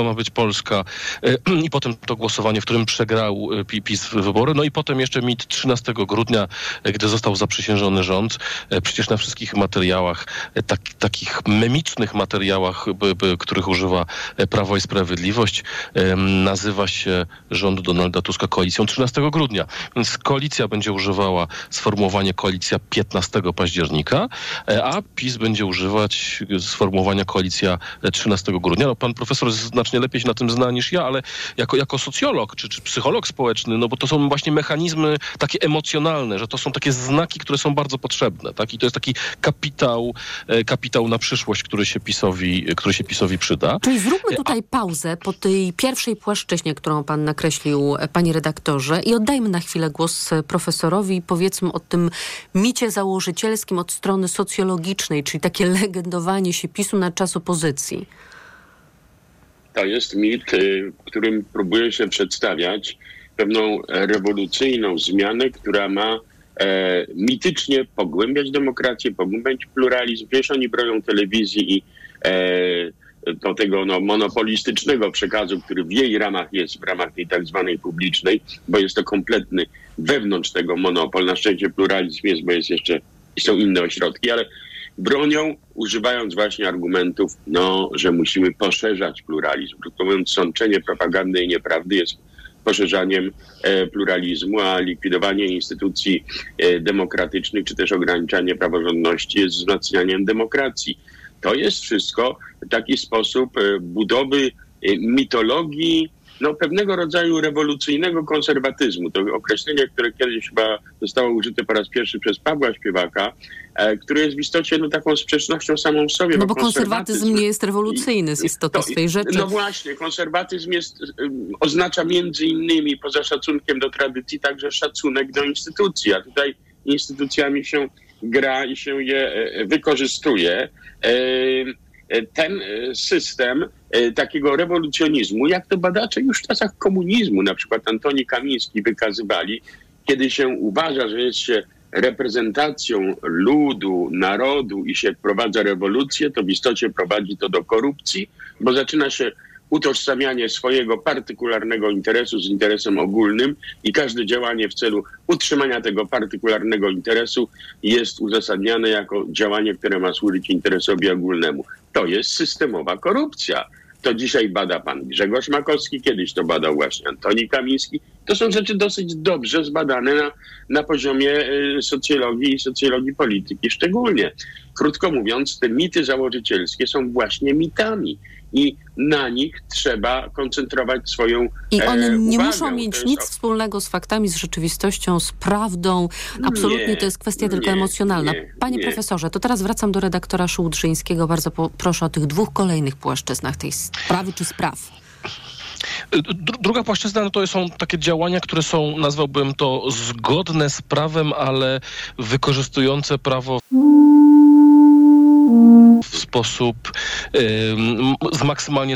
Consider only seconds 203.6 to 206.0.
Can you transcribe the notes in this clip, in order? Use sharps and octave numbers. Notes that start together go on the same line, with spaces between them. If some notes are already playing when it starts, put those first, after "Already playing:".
C4
D4
A#3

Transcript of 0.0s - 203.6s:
ma być Polska, i potem to głosowanie, w którym przegrał PiS wybory, no i potem jeszcze mit 13 grudnia, gdy został zaprzysiężony rząd, E, przecież na wszystkich materiałach, e, tak, takich memicznych materiałach, by, by, których używa e, Prawo i Sprawiedliwość, nazywa się rząd Donalda Tuska koalicją 13 grudnia. Więc koalicja będzie używała sformułowania koalicja 15 października, a PiS będzie używać sformułowania koalicja 13 grudnia. No, pan profesor znacznie lepiej się na tym zna niż ja, ale jako, jako socjolog czy, czy psycholog społeczny, no bo to są właśnie mechanizmy takie emocjonalne, że to są takie znaki, które są bardzo potrzebne. Tak? I to jest taki kapitał, e, kapitał na przyszłość, który się PiSowi, który się PiSowi przyda. Czyli zróbmy tutaj pauzę po tej pierwszej płaszczyźnie, którą pan nakreślił, e, panie redaktorze, i oddajmy na chwilę głos e, profesorowi. Powiedzmy o tym micie założycielskim od strony socjologicznej, czyli takie legendowanie się PiSu na czas opozycji. To jest mit, y, którym próbuje się przedstawiać pewną rewolucyjną zmianę, która ma e, mitycznie pogłębiać demokrację, pogłębiać pluralizm. Wiesz, oni bronią telewizji i e, do tego no, monopolistycznego przekazu, który w jej ramach jest, w ramach tej tak zwanej publicznej, bo jest to kompletny wewnątrz tego monopol. Na szczęście pluralizm jest, bo jest jeszcze, są inne ośrodki, ale bronią, używając właśnie argumentów, no, że musimy poszerzać pluralizm. Krótko mówiąc, sączenie propagandy i nieprawdy jest poszerzaniem e, pluralizmu, a likwidowanie instytucji e, demokratycznych czy też ograniczanie praworządności jest wzmacnianiem demokracji. To jest wszystko taki sposób e, budowy e, mitologii no, pewnego rodzaju rewolucyjnego konserwatyzmu. To określenie, które kiedyś chyba zostało użyte po raz pierwszy przez Pawła Śpiewaka, e, które jest w istocie no, taką sprzecznością samą w sobie. No bo konserwatyzm nie jest rewolucyjny z istoty to- swej rzeczy. No właśnie, konserwatyzm jest, ym, oznacza między innymi, poza szacunkiem do tradycji, także szacunek do instytucji, a tutaj instytucjami się gra i się je e, wykorzystuje. E, Ten e, system e, takiego rewolucjonizmu, jak to badacze już w czasach komunizmu, na przykład Antoni Kamiński wykazywali, kiedy się uważa, że jest się reprezentacją ludu, narodu i się wprowadza rewolucję, to w istocie prowadzi to do korupcji, bo zaczyna się utożsamianie swojego partykularnego interesu z interesem ogólnym i każde działanie w celu utrzymania tego partykularnego interesu jest uzasadniane jako działanie, które ma służyć interesowi ogólnemu. To jest systemowa korupcja. To dzisiaj bada pan Grzegorz Makowski, kiedyś to badał właśnie Antoni Kamiński. To są rzeczy dosyć dobrze zbadane na, na poziomie y, socjologii i socjologii polityki szczególnie. Krótko mówiąc, te mity założycielskie są właśnie mitami i na nich trzeba koncentrować swoją I one e, nie muszą mieć nic wspólnego z faktami, z rzeczywistością, z prawdą. Absolutnie Nie, to jest kwestia tylko nie, emocjonalna. nie, Panie nie. profesorze, to teraz wracam do redaktora Szułdrzyńskiego. Bardzo po, proszę o tych dwóch kolejnych płaszczyznach tej sprawy czy spraw. Dru- Druga płaszczyzna no to są takie działania, które są, nazwałbym to, zgodne z prawem, ale wykorzystujące prawo